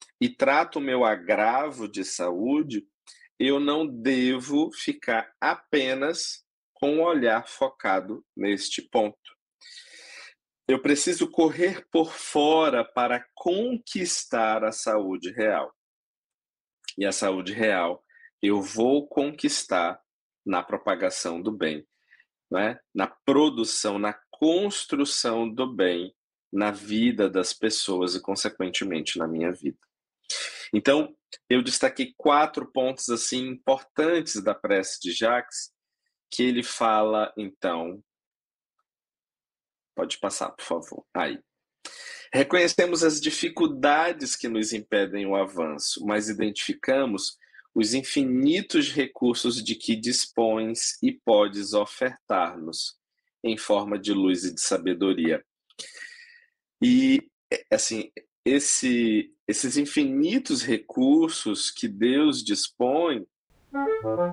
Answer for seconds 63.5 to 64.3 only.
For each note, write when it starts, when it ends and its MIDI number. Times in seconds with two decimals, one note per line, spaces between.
63.74 63.86 61
63.86 63.96 69
64.03 64.16 45
64.17 64.27 53